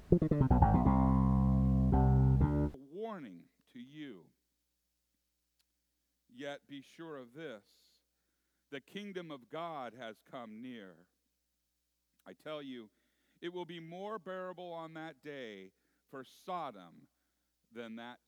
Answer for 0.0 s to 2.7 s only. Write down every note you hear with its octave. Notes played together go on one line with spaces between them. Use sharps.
F3
D#3
D3
C3
B1 B2
G#1 G#2
B1 B2
C2 C3
C2 C3
D2 D3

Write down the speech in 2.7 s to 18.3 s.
warning to you. Yet be sure of this the kingdom of God has come near. I tell you, it will be more bearable on that day for Sodom than that